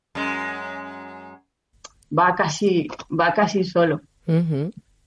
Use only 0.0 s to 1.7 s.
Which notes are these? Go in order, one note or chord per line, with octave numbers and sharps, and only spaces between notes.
F#2 G#3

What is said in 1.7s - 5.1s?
va casi, va casi solo.